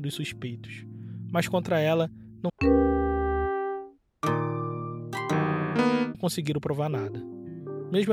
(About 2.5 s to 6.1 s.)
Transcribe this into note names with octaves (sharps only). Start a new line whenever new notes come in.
D2 C#4 G4 A#4 B4
A#2 D#3 D6
G4 B5 C6
G1 D#3 F#3
A#3 B3